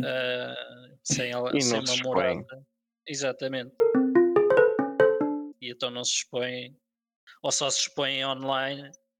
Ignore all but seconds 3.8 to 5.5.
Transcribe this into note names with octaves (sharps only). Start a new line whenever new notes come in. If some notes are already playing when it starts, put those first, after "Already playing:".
Already playing: A4 A#4
C4
F4
G#4
C5
A4 B4
C#4
A4 C5
D4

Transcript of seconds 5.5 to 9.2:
E então não se expõem, ou só se expõem online.